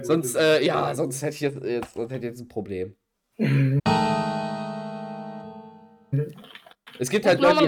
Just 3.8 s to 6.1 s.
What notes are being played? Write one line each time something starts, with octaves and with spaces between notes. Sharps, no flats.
D#3 G#3 A3 D#4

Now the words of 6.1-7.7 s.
Es gibt halt Leute,